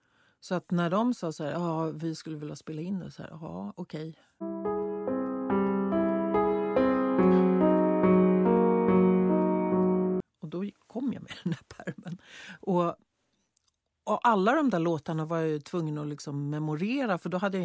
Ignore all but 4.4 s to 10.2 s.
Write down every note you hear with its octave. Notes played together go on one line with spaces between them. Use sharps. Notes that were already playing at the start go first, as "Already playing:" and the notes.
Already playing: G3 E4
G#4
C4
G3
E4
G#4
C4
F#3
D#4
F#3
A#3
F#3
D#4
F#3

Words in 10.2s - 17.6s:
Och då kom jag med den här permen. Och och alla de där låtarna var jag tvungen att liksom memorera för då hade jag